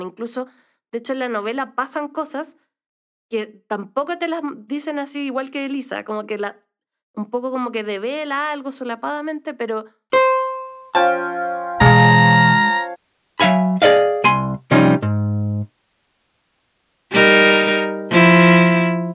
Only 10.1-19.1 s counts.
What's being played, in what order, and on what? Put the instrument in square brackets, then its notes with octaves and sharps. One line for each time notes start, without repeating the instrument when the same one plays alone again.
[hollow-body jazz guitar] C5
[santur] F3 C#4 G5 [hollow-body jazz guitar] A5
[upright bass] B2 E3 [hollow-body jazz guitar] G#3 [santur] C#5 F5 A5 [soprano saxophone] A#5
[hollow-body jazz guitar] F#3 E5 F5 G#5 B5
G#4 A4 D5 D#5 F5
C2 G#5 C6
C3 F3 G3 C#4 D#4
G#2
[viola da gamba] G3 D#4 A#4
F3 E4